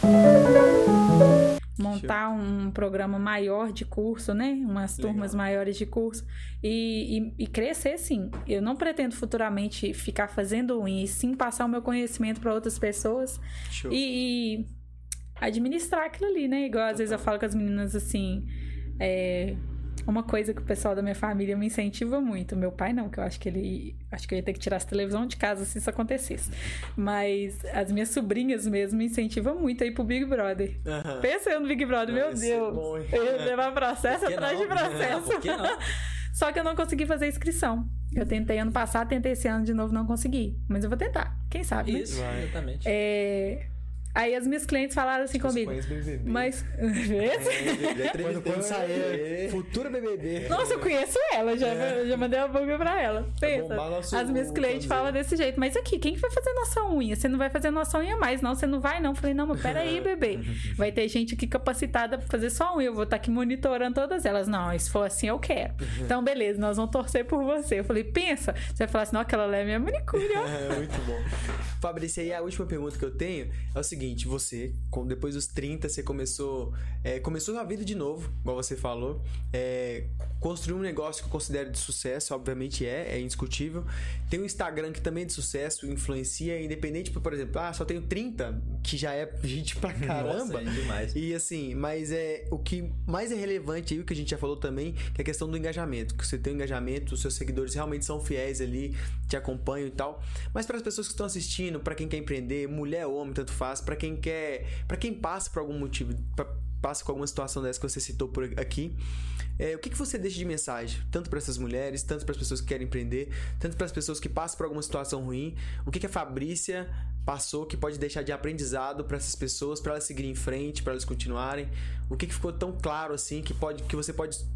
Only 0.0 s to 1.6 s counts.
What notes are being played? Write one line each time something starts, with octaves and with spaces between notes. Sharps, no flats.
G#3 E5
E5
D3 D5
C#5
C#4 B4
C#5
B4
E4
A4
G#3 G#4
E3
C#5
C#4 D5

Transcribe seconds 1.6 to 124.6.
montar um programa maior de curso, né? Umas Legal. turmas maiores de curso e, e, e, crescer, sim. Eu não pretendo futuramente ficar fazendo unha, e sim passar o meu conhecimento para outras pessoas e, e, administrar aquilo ali, né? Igual às vezes eu falo com as meninas assim. É, uma coisa que o pessoal da minha família me incentiva muito. Meu pai não, que eu acho que ele. Acho que eu ia ter que tirar essa televisão de casa se isso acontecesse. Mas as minhas sobrinhas mesmo me incentivam muito a ir pro Big Brother. Aham. Pensa eu no Big Brother, meu Vai ser Deus. bom, hein? eu ia levar processo Por que atrás não? de processo. Por que não? Só que eu não consegui fazer inscrição. Eu tentei ano passado, tentei esse ano de novo, não consegui. Mas eu vou tentar. Quem sabe, né? Isso, exatamente. É, Aí as minhas clientes falaram assim comigo. Conhece BBB. Mas. quando, quando sair futura BBB. Nossa, eu conheço ela, já, já mandei uma bomba pra ela. Pensa. bombar nosso- As minhas clientes falam desse jeito. Mas aqui, quem que vai fazer nossa unha? Você não vai fazer nossa unha mais, não. Você não vai, não. Eu Falei, não, mas peraí, bebê. Vai ter gente aqui capacitada pra fazer só unha. Eu vou estar aqui monitorando todas elas. Não, se for assim, eu quero. Então, beleza, nós vamos torcer por você. Eu falei, pensa. Você vai falar assim, não, aquela lá é minha manicure, ó. É, muito bom. Fabrício, aí a última pergunta que eu tenho é o seguinte: você, com- depois dos 30, você começou. é, começou a vida de novo, igual você falou. É, construiu um negócio que eu considero de sucesso, obviamente é, é indiscutível. Tem um Instagram que também é de sucesso, influencia, independente, por exemplo, ah, só tenho 30, que já é gente pra caramba. Nossa, é demais. E assim, mas é o que mais é relevante aí, o que a gente já falou também, que é a questão do engajamento. Que você tem um engajamento, os seus seguidores realmente são fiéis ali, te acompanham e tal. Mas para as pessoas que estão assistindo, para quem quer empreender, mulher ou homem, tanto faz, para quem quer, para quem passa por algum motivo, pra- passa com alguma situação dessa que você citou por aqui, é, o que, que você deixa de mensagem? Tanto para essas mulheres, tanto para as pessoas que querem empreender, tanto para as pessoas que passam por alguma situação ruim. O que, que a Fabrícia passou que pode deixar de aprendizado para essas pessoas, para elas seguirem em frente, para elas continuarem? O que, que ficou tão claro assim que, pode, que você pode